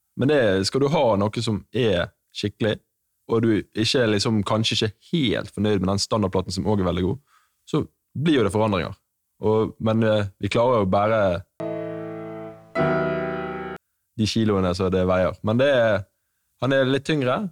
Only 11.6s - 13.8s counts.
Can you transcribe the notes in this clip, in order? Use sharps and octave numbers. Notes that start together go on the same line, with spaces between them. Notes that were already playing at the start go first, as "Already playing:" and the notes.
Already playing: A2 E3 A3 D#5
D#2 D#3 F#3 B3 E5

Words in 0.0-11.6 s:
men det, skal du ha noe som er skikkelig, og du ikke er liksom, kanskje ikke helt fornøyd med den standardplaten som også er veldig god, så blir jo det forandringer. Og, men eh, vi klarer jo å bære